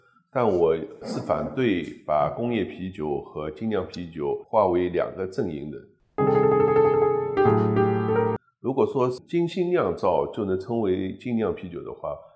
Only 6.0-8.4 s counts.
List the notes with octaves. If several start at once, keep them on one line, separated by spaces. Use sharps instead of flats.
C3 D#3 G3 G#4
A4
G#4
A4
G#4
A4
G#4
A4
G#4
A4
G#4
G4
A2 F#3 G#4
G4
A4
A#4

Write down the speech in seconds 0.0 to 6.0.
但我是反对把工业啤酒和精酿啤酒划为两个阵营的。